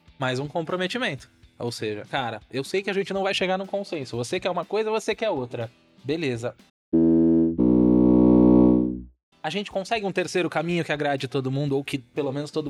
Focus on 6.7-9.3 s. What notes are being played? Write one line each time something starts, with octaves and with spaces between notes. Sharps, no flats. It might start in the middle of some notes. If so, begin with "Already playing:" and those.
E2
B1